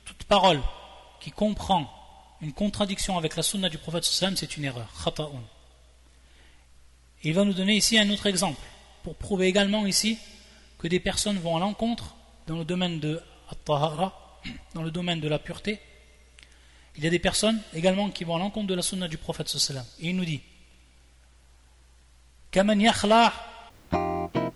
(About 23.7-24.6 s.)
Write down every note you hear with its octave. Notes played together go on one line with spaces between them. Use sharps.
F2 D#4 F4 G4
C3 F3 A#3 D#4 E4